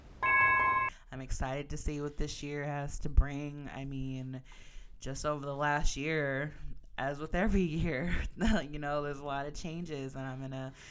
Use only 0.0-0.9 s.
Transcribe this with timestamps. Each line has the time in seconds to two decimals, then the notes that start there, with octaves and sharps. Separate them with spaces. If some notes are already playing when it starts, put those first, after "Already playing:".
0.23 C6 G#6 C#7 E7
0.41 C6
0.60 C6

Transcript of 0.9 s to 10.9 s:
I'm excited to see what this year has to bring. I mean, just over the last year, as with every year, you know, there's a lot of changes, and I'm in a,